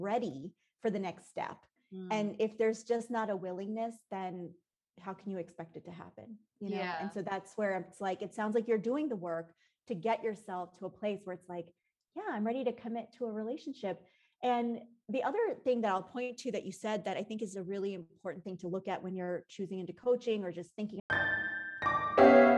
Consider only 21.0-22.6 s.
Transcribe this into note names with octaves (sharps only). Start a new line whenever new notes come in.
G6 A6
D6 A#6
B3 C#4 G4 C#5 E5 F5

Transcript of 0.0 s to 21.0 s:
ready for the next step. Mm. And if there's just not a willingness, then how can you expect it to happen? You know, yeah. and so that's where it's like, it sounds like you're doing the work to get yourself to a place where it's like, yeah, I'm ready to commit to a relationship. And the other thing that I'll point to that you said that I think is a really important thing to look at when you're choosing into coaching or just thinking